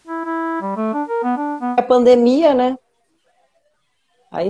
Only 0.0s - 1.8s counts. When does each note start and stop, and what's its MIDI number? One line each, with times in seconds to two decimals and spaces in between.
0.07 0.22 64
0.25 0.58 64
0.62 0.75 55
0.76 0.91 57
0.93 1.02 62
1.08 1.21 70
1.23 1.34 59
1.37 1.55 62
1.61 1.72 59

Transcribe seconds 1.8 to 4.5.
a pandemia, né? Aí